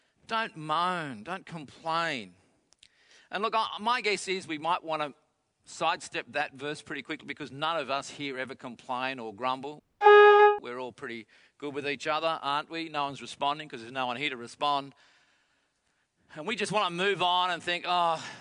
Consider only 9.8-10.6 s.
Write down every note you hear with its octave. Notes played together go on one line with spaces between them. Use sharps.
G#4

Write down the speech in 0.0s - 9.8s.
don't moan, don't complain. And look, my guess is we might want to sidestep that verse pretty quickly because none of us here ever complain or grumble.